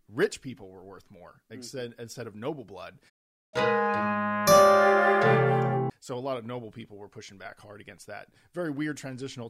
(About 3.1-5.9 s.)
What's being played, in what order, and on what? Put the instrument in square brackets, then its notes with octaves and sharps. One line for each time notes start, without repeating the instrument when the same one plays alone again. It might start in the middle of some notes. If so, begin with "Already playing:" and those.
[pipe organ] G#3 [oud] A#4 B4 D#5 [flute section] G#5
[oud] G#2
[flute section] F4 G4 C#5 [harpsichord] D5
[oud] C3 E3 A3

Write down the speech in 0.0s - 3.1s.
rich people were worth more mm-hmm. instead instead of noble blood.